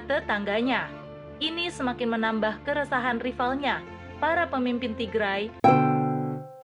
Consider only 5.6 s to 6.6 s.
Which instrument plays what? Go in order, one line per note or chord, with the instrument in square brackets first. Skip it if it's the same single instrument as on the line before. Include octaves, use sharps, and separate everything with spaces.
[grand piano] B2 D3 E6 [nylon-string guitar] C5 G5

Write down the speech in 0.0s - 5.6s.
tetangganya. Ini semakin menambah keresahan rivalnya. Para pemimpin Tigray